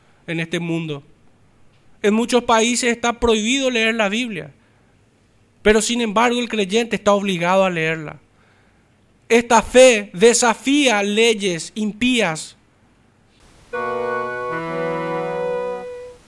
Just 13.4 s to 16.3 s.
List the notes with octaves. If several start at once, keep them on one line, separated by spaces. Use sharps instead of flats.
B2 A#3 B4 C#6 F#6
E3
F#3 B3